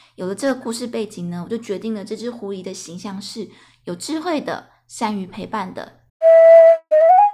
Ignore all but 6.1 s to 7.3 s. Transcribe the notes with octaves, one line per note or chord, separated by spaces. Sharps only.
E5
D#5
E5
F#5
G#5